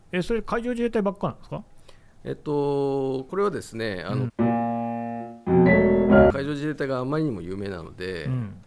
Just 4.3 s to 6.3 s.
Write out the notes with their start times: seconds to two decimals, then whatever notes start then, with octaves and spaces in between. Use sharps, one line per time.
4.39 A#2
5.47 F2 B2
5.65 E1 A3 C#5 B6
6.08 E1 C#2 C#5 F6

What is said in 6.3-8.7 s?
海上自衛隊があまりにも有名なので、うん。